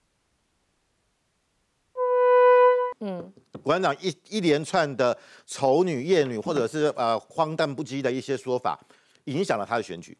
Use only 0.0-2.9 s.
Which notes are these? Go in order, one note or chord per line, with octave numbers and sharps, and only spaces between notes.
B4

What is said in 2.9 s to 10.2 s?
嗯，馆长一一连串的丑女、艳女，或者是呃荒诞不羁的一些说法，影响了他的选举。